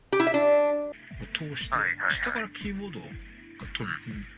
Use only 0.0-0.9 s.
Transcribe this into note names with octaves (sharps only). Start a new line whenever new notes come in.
G4
E4
E5
D4